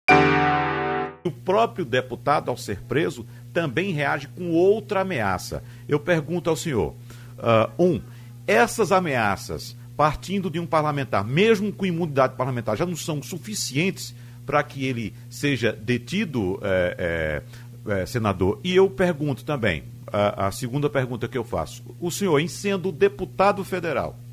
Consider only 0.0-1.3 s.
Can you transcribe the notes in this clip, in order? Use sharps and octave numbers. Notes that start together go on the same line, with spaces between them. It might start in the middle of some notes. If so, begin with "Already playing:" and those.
E2 D3 G4 F#5 D7